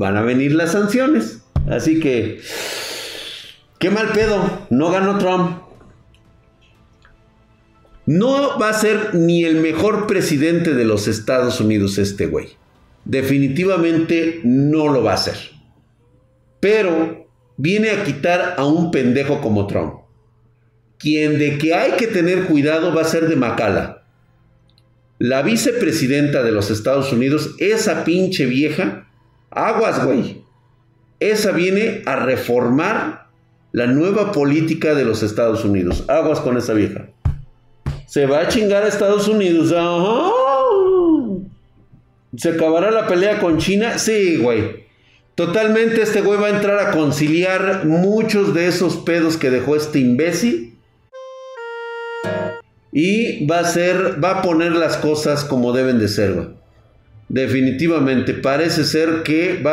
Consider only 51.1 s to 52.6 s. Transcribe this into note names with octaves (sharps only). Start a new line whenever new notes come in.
C5
A#4
G#2 E3 F#3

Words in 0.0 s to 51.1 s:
van a venir las sanciones. Así que, qué mal pedo. No ganó Trump. No va a ser ni el mejor presidente de los Estados Unidos este güey. Definitivamente no lo va a ser. Pero viene a quitar a un pendejo como Trump. Quien de que hay que tener cuidado va a ser de Macala. La vicepresidenta de los Estados Unidos, esa pinche vieja, aguas, güey. Esa viene a reformar la nueva política de los Estados Unidos. Aguas con esa vieja. Se va a chingar a Estados Unidos. ¿Se acabará la pelea con China? Sí, güey. Totalmente este güey va a entrar a conciliar muchos de esos pedos que dejó este imbécil.